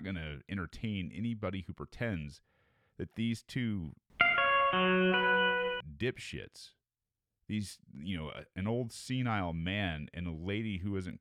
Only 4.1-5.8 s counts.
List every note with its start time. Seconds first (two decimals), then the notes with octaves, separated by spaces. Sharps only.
4.21 F5
4.38 C#5
4.73 F#3
5.14 B4